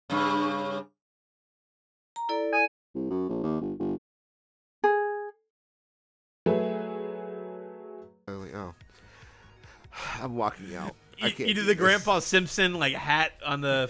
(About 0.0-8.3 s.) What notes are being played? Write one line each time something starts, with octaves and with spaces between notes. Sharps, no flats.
G2 C#3
A#5
E4 A4 D5
G#5
C2
F#2
A#1
D#2
G1
G1
G#4
F#3 A3 G#4 B4